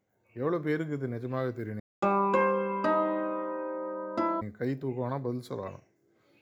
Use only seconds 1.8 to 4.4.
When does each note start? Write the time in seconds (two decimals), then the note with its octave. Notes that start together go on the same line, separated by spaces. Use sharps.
2.02 G3
2.34 C5
2.84 D#4
4.17 E4